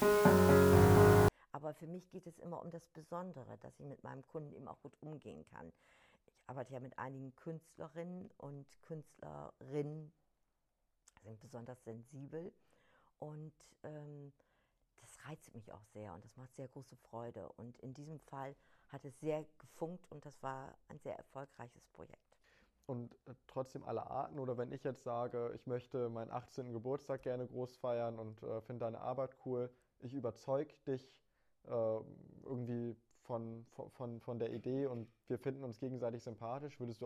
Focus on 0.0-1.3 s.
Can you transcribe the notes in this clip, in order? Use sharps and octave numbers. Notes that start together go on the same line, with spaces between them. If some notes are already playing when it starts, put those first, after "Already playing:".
G#3
F#2
C#3
G#1
G#3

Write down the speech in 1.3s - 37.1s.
Aber für mich geht es immer um das Besondere, dass ich mit meinem Kunden eben auch gut umgehen kann. Ich arbeite ja mit einigen Künstlerinnen und Künstlerinnen sind besonders sensibel und ähm, das reizt mich auch sehr und das macht sehr große Freude. Und in diesem Fall hat es sehr gefunkt und das war ein sehr erfolgreiches Projekt. Und äh, trotzdem aller Arten, oder wenn ich jetzt sage, ich möchte meinen 18. Geburtstag gerne groß feiern und äh, finde deine Arbeit cool, ich überzeuge dich äh, irgendwie von, von, von der Idee und wir finden uns gegenseitig sympathisch, würdest du